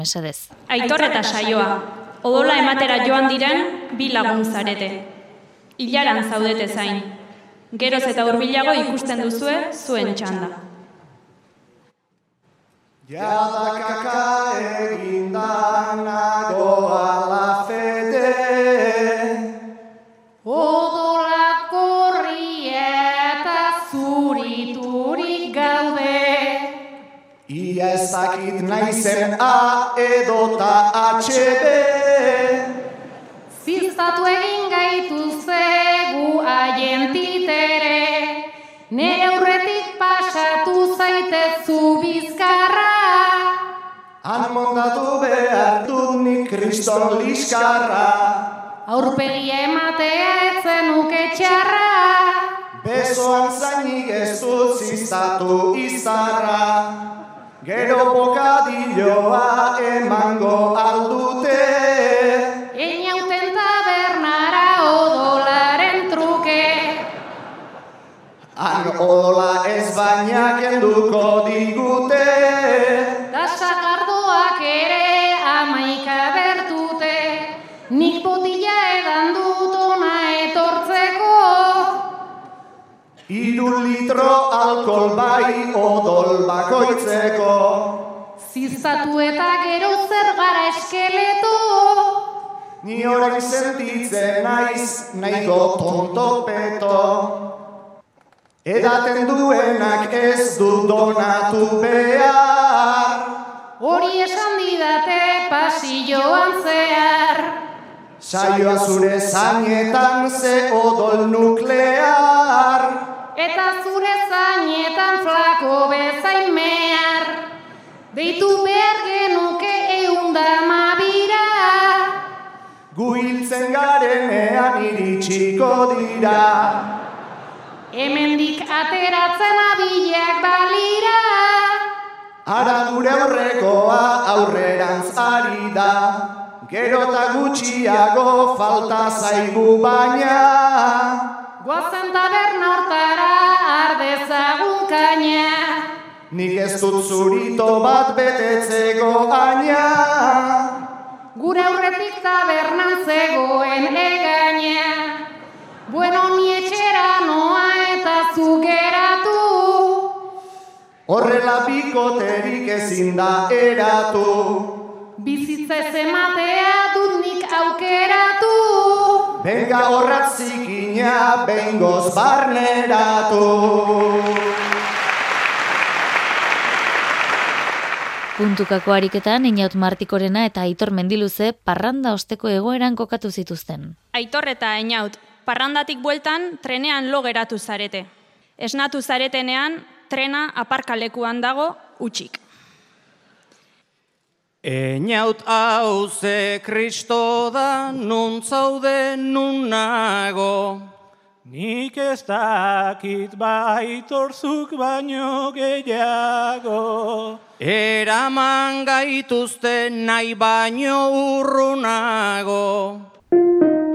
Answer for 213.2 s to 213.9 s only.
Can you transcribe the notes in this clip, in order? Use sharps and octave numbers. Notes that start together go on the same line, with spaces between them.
F4
D#4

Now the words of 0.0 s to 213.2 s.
mesedez. Aitor eta saioa, odola ematera joan diren bi lagun zarete. Ilaran zaudete zain. Geroz eta hurbilago ikusten duzue zuen txanda. Jadakaka egindan nagoa la fede, Odola korri eta zuriturik gaude. ia ez dakit naizen A edota HB. Ziztatu egin gaituzegu haien titere, nire aurretik pasatu zaitezu bizkarra. Han mondatu behar dut nik kriston liskarra. Aurpegi ematea etzen uke txarra. Besoan zainik ez dut ziztatu izarra. Gero bokadilloa emango aldute. Odola ez baina kenduko digute. Da sagardoak ere amaika bertute. Nik botila edan dut ona etortzeko. Iru litro alkohol bai odol bakoitzeko. Ziztatu eta gero zer gara eskeleto. Ni orain sentitzen naiz nahiko tonto peto. Edaten duenak ez du donatu behar. Hori esan didate pasilloan zehar. Saioa zure zainetan ze odol nuklear. Eta zure zainetan flako bezain mehar. Deitu behar genuke eunda mabira. Guiltze hiltzen garenean iritsiko dira. Hemendik ateratzen abilak balira. Ara gure aurrekoa aurrerantz ari da. Gero eta gutxiago falta zaigu baina. Guazen taberna hortara ardezagun kaina. Nik ez dut zurito bat betetzeko aina. Gure aurretik tabernan zegoen egaina. Bueno, ni etxera noa eta zugeratu. Horrela bikoterik ezin da eratu. Bizitza ez ematea dut nik aukeratu. Benga horrat zikina, bengoz barneratu. Puntukako ariketan, inaut martikorena eta aitor mendiluze parranda osteko egoeran kokatu zituzten. Aitor eta Einaut, parrandatik bueltan trenean lo geratu zarete. Esnatu zaretenean, trena aparkalekuan dago utxik. Einaut hau ze kristo da, nun zaude nun nago. Nik ez dakit baitorzuk baino gehiago. Eraman gaituzte nahi baino urrunago.